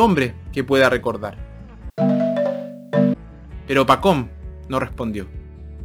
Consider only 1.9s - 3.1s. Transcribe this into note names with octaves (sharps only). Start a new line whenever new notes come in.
D3 G3 B3 E5
D#5
E5
D5
C#5
D3 G3 B3 D5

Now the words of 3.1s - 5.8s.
Pero Pacom no respondió.